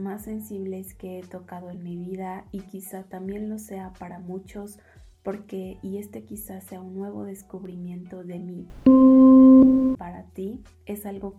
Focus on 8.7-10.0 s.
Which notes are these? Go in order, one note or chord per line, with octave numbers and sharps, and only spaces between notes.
C4